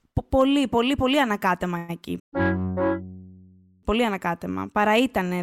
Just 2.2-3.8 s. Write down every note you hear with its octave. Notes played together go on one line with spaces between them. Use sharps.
F#2 F#3 C#4 E4
F#3 C#4 E4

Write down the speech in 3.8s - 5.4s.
Πολύ ανακάτεμα. Παρά ήτανε.